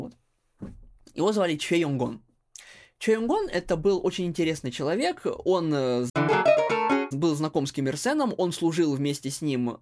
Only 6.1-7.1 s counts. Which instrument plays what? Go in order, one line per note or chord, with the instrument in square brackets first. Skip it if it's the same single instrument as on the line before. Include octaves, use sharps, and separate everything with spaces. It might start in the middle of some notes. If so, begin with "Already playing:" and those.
[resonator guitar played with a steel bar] D3 E3
F#3 A#3 G#4 A4
D#5 E5
A#4 C#5
A3 A4 A#4
C#4 F#4 G#4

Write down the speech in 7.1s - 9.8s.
был знаком с Ким Ир Сеном, он служил вместе с ним